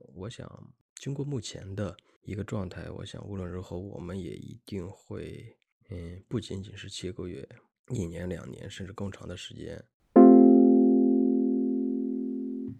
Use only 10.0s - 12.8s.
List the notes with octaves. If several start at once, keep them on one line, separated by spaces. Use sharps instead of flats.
A3 C4 F4 G4